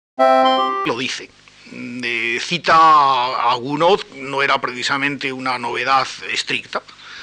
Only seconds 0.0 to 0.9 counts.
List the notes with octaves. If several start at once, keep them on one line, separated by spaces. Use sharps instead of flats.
C4 E5
C6
G4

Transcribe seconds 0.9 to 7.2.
lo dice. cita a Gounod, no era precisamente una novedad estricta.